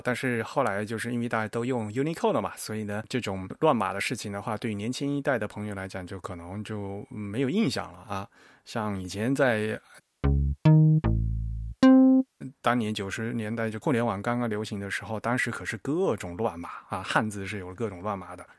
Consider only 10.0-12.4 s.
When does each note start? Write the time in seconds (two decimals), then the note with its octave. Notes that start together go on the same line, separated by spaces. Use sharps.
10.24 C#2
10.65 D#3
11.04 A1
11.83 C4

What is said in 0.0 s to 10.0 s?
但是后来就是因为大家都用 Unicode 了嘛，所以呢，这种乱码的事情的话，对于年轻一代的朋友来讲，就可能就没有印象了啊。像以前在